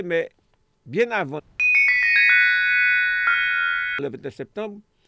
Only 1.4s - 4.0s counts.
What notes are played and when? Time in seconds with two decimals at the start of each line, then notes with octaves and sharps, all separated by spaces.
1.60 D#7
1.75 C#7
1.88 B6
2.03 A#6
2.16 G#6
2.29 F#6
3.27 F6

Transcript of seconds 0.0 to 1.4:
mais bien avant